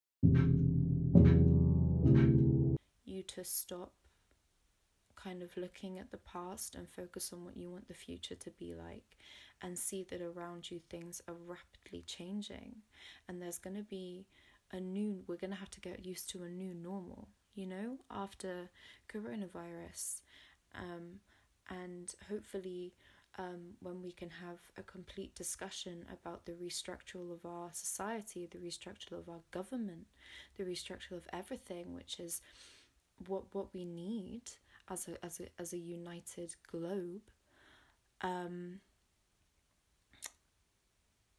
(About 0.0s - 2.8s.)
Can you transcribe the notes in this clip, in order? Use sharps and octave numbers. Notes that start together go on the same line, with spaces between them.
E1 E2 C3
E2 C3 F#3
D2 C3 E3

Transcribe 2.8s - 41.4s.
you to stop kind of looking at the past and focus on what you want the future to be like and see that around you things are rapidly changing. And there's going to be a new we're going to have to get used to a new normal you know after coronavirus um and hopefully um, when we can have a complete discussion about the restructural of our society, the restructural of our government, the restructural of everything, which is what what we need as a as a as a united globe. Um,